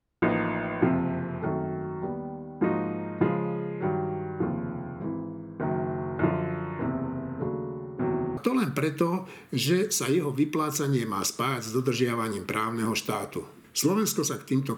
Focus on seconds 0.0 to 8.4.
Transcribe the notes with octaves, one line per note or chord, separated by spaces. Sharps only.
A1 A2 F3 A#3 D#4
F#1 F2 C3 F3
G#1 F#2 D#3 F#3 A3
D#2 D#3 G3 B3
G#2 F3 A#3 D#4 F#4
C#3 F3 G#3
G2 D#3 F#3
F1 D#2 C#3 F3
G#1 G#2 E3
F#1 F#2 D#3 F#3
F#2 D3 F3
F#1 E2 C3
D#2 C#3 F#3 A3 D4
F#1 E2 C3 D#3 F#3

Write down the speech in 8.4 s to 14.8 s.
to len preto, že sa jeho vyplácanie má spájať s dodržiavaním právneho štátu. Slovensko sa k týmto